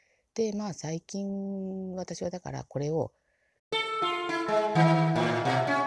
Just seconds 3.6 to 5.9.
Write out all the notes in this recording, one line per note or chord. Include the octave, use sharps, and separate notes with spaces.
A4
F4
E4
G#3
D#3
A2
B2
C#4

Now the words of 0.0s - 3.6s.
で、まあ最近私はだからこれを